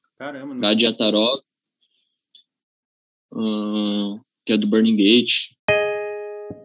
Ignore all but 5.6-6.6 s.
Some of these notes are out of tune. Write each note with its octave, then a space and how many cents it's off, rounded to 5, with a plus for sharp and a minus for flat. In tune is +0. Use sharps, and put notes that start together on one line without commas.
G#4 +0 D#5 +0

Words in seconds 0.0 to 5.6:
Caramba, não. Gad Yatarov, uh, que é do Burning Gate.